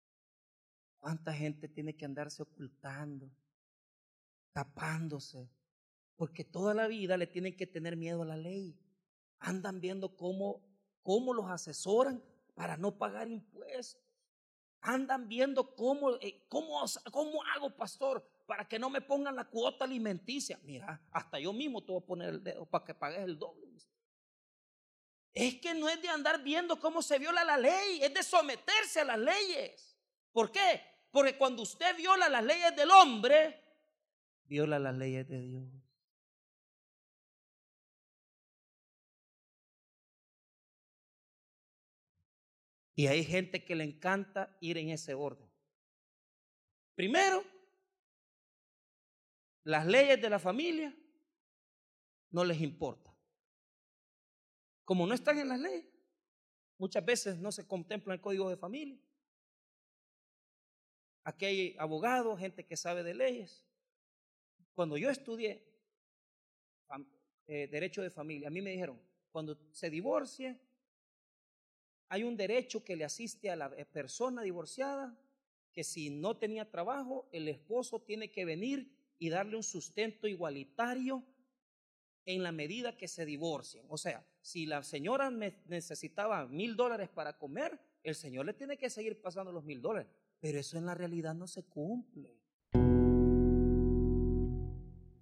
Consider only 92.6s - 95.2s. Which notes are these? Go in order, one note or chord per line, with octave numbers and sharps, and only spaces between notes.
F1 B2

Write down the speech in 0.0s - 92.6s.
¿Cuánta gente tiene que andarse ocultando, tapándose? Porque toda la vida le tienen que tener miedo a la ley. Andan viendo cómo, cómo los asesoran para no pagar impuestos. Andan viendo cómo, eh, cómo, cómo hago, pastor, para que no me pongan la cuota alimenticia. Mira, hasta yo mismo te voy a poner el dedo para que pagues el doble. Es que no es de andar viendo cómo se viola la ley, es de someterse a las leyes. ¿Por qué? Porque cuando usted viola las leyes del hombre, viola las leyes de Dios. Y hay gente que le encanta ir en ese orden. Primero, las leyes de la familia no les importa. Como no están en las leyes, muchas veces no se contempla el código de familia. Aquí hay abogados, gente que sabe de leyes. Cuando yo estudié eh, derecho de familia, a mí me dijeron, cuando se divorcia, hay un derecho que le asiste a la eh, persona divorciada, que si no tenía trabajo, el esposo tiene que venir y darle un sustento igualitario en la medida que se divorcien. O sea, si la señora necesitaba mil dólares para comer, el señor le tiene que seguir pasando los mil dólares. Pero eso en la realidad no se cumple,